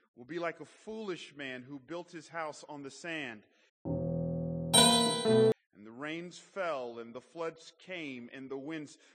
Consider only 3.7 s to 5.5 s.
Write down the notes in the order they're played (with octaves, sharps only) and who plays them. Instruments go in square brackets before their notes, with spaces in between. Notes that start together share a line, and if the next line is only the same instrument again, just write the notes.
[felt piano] E1
[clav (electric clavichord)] A#3 E5 A#5 [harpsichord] B4 G5
[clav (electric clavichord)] B2 A3